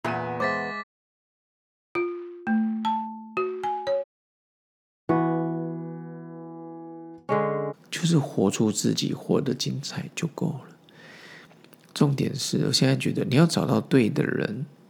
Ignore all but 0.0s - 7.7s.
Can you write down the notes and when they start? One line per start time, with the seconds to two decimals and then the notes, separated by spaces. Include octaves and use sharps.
0.04 E2 A#2 B3 E5 G#5 D#7
0.40 G#3 C5 E5 C6 D6 A6 B6
1.95 F4
2.47 A3
2.85 A5
3.37 F#4
3.64 G#5
3.87 C#5
5.09 E3 B3 F#4
7.29 D3 G#3 C#4